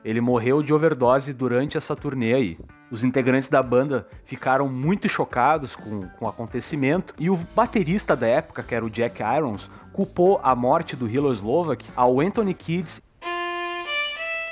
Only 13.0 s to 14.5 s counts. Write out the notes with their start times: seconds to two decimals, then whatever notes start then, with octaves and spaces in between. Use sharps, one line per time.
13.22 F4
13.86 D5
14.17 E5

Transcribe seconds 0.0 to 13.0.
Ele morreu de overdose durante essa turnê aí. Os integrantes da banda ficaram muito chocados com, com o acontecimento e o baterista da época, que era o Jack Irons, culpou a morte do Hillel Slovak ao Anthony Kids